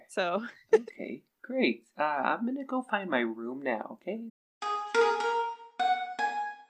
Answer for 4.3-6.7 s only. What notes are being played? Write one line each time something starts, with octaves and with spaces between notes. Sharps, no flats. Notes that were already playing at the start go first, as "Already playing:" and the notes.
G#4
A#4
G#4
A#4
F#5
G#5